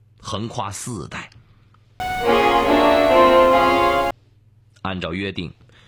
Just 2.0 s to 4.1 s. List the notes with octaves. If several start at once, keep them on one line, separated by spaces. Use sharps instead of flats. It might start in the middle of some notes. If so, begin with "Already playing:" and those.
Already playing: F#5
A#3 C#4 F4 G#4
A#3 D4 F#4 E5
C4 F4 A4
C#4 F4 G#4 F5